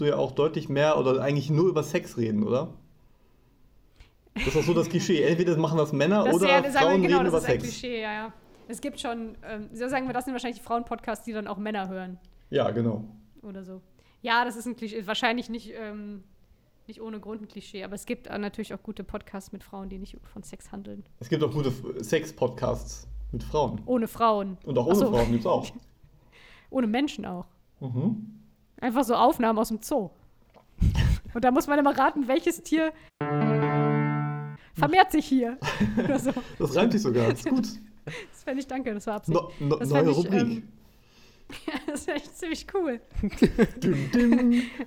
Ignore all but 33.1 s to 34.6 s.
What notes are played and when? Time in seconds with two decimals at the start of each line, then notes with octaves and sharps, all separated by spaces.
33.21 D3
33.41 A3
33.62 D3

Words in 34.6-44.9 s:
vermehrt sich hier. So. Das reimt sich sogar. Das ist gut. Das fände ich, danke, das war Absicht. No, no, neue ich, Rubrik. ähm, Ja, das wäre echt ziemlich cool. Dim, dim.